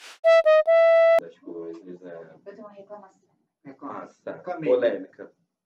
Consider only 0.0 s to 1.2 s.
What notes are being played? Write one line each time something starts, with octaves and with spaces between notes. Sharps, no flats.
E5
D#5
E5